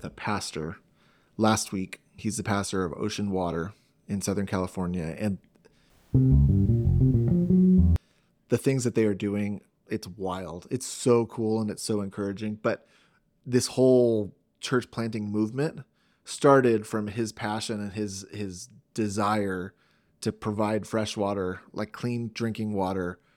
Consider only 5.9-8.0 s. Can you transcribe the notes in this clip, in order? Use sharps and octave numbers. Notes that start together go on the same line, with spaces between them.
C3
C#2
G2
A#2
F1
C3
A#2
F3
F#3
E2